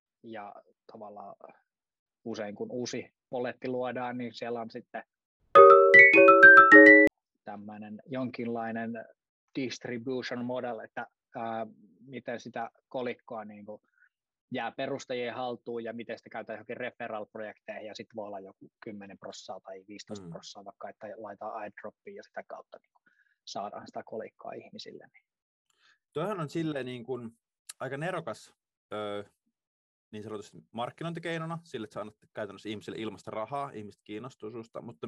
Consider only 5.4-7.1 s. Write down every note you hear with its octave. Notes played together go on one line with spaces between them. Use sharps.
G4 A#4 C#5 D#6
E6
B6
C#7
E4 G4 C#5 D#7
E6
G6
E6
D#4 G#4 C#5 A#6
B6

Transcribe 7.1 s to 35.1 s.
tämmöinen jonkinlainen distribution model, että ää, miten sitä kolikkoa niin kuin jää perustajien haltuun ja miten sitä käytetään johonkin referral-projekteihin ja sitten voi olla joku 10 prossaa tai 15 mm. prossaa vaikka, että laitetaan airdroppiin ja sitä kautta niin kuin saadaan sitä kolikkoa ihmisille. Niin. Tuohan on silleen niin kuin aika nerokas ö, niin sanotusti markkinointikeinona, sille, että sä annat käytännössä ihmisille ilmasta rahaa, ihmiset kiinnostuu susta, mutta